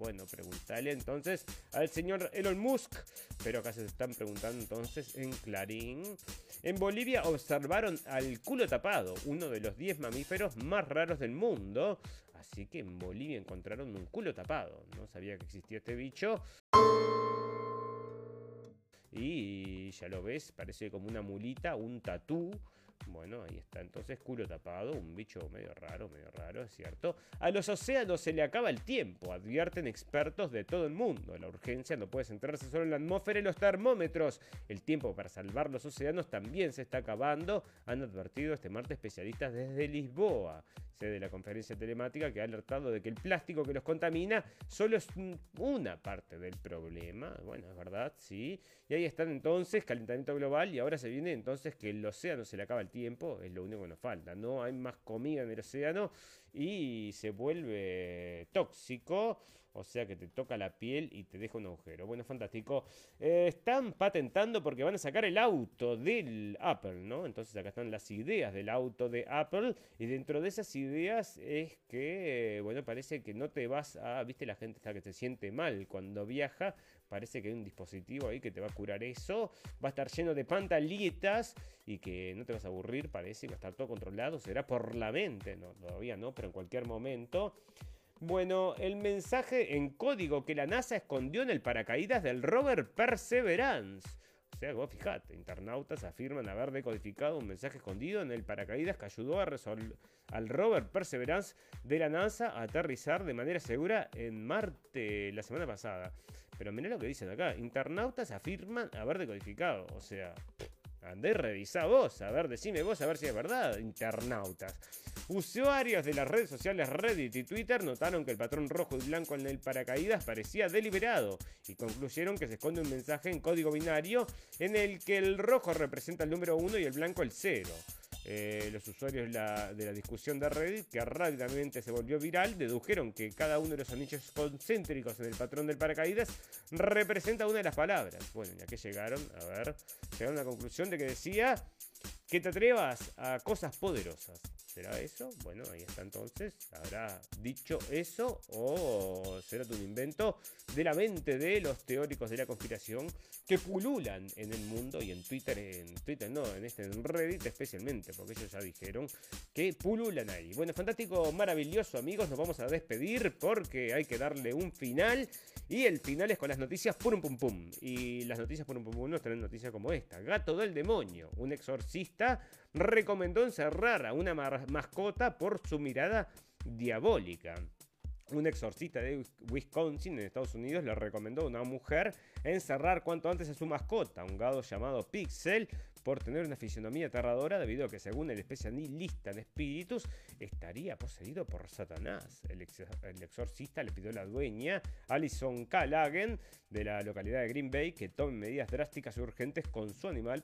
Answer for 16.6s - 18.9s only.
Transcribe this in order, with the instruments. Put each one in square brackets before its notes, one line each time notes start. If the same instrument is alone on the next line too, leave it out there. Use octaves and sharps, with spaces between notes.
[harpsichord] A#1 A3 [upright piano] C6